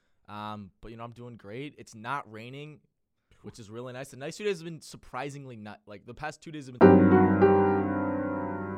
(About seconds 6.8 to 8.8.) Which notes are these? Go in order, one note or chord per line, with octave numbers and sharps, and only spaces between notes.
G2 D#3 F#3 C4 G4
F#4
G4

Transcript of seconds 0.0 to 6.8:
Um, but you know I'm doing great. It's not raining, which is really nice. The nice two days have been surprisingly not like the past two days have been